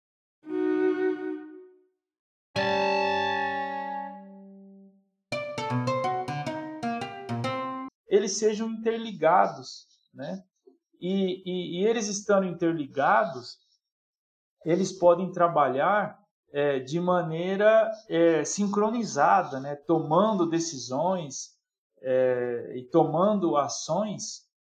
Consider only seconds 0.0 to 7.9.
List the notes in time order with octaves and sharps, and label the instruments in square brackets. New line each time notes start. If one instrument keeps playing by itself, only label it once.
[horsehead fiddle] D#4 F#4
[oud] G3 [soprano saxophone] C#4 [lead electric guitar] G#5 A5
[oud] D5
A4
B2
C5
F#4
D3
D#4
A#3
G4
A#2
C4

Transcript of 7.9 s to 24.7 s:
eles sejam interligados, né? E, e, e eles estando interligados, eles podem trabalhar é, de maneira é, sincronizada, né? tomando decisões é, e tomando ações